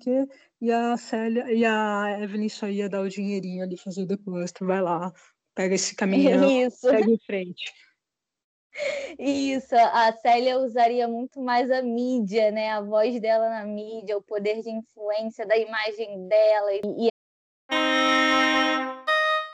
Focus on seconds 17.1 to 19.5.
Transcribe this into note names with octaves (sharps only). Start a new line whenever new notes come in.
C4 D#4
D#5